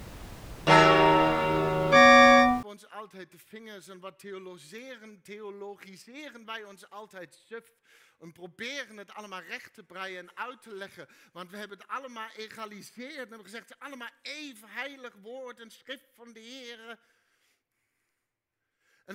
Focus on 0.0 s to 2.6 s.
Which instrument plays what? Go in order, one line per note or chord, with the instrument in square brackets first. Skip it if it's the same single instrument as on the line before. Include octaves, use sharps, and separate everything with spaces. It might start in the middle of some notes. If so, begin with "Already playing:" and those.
[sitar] D#2 F#3 A#4
[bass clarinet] B3 [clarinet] C#5 [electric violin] D6 A#6